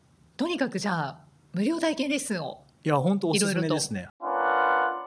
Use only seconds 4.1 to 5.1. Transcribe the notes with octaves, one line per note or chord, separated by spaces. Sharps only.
A#3 C#4 D4 F4 B4 F#5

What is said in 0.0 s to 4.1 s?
とにかくじゃあ無料体験レッスンをいや本当おすすめですね。